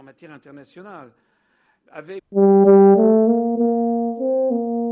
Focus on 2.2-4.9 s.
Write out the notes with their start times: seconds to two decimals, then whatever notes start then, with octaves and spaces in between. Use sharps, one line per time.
2.35 G3
2.66 G3
2.97 A3
3.28 A#3
3.58 A#3
4.20 C4
4.51 A#3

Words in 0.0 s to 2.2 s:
matière internationale, avait